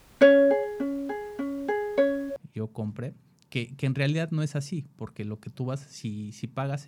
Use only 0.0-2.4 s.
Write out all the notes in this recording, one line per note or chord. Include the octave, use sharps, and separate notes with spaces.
C#4 C#5
G#4
C#4
G#4
C#4
G#4
C#4 C#5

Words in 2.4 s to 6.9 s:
yo compré. Que, que, en realidad no es así, porque lo que tú vas, si, si pagas